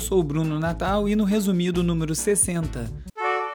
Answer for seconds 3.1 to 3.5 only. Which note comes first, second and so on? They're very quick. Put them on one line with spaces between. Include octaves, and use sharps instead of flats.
A4 F#4 D5